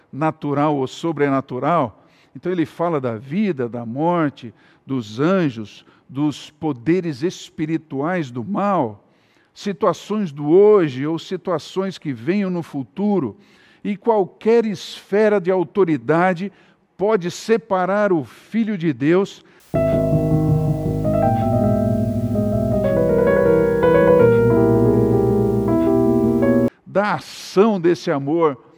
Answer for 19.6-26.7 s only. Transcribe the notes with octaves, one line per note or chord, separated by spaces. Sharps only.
G#1 E5
G#1
D#3
D#3
D#3
D#3
G#1
G#2 D#5
E5
A#2 G5
B1 E5
D#5
G#3 E5
A#2
G#3
B1
G#3 D#5
B1 E5
G3 D#5
C#5
E3
B4
G3 A#4
B4
G3 C#5
B4
E3 A#4
E3
E3 B4
C#5
G3
B4
A#2 A#4
B1
E4
A#2 G4
B1 G4
G#4
G#3 A#4
B3 G4
G#3 E4
G#3
E2 E4
B2 G4
A#3
A#3
B2 C#5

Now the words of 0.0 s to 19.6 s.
natural ou sobrenatural, então ele fala da vida, da morte, dos anjos, dos poderes espirituais do mal, situações do hoje ou situações que venham no futuro, e qualquer esfera de autoridade pode separar o Filho de Deus